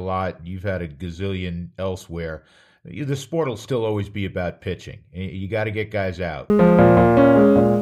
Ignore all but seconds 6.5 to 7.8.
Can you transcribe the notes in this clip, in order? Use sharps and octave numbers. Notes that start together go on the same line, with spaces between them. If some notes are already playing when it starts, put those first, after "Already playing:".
Already playing: G#3
F3
A#2
A#2
C#4
G#3
A#2